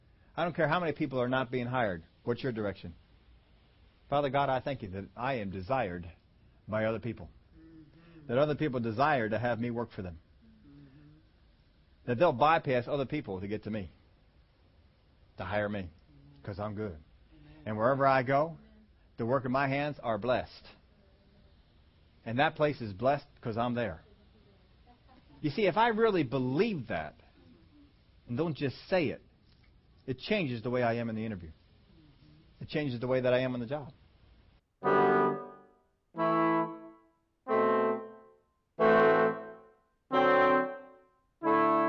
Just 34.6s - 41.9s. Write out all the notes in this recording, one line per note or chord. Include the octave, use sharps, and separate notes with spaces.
F#2 D3 G3 B3
E3 A3 E4
B2 A3 C4
A2 E3 A3 C4 F#4
D3 F#3 C4
D3 A3 E4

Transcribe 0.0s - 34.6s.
I don't care how many people are not being hired. What's your direction? Father God, I thank you that I am desired by other people. That other people desire to have me work for them. That they'll bypass other people to get to me, to hire me, because I'm good. And wherever I go, the work of my hands are blessed. And that place is blessed because I'm there. You see, if I really believe that, and don't just say it, it changes the way I am in the interview. It changes the way that I am on the job.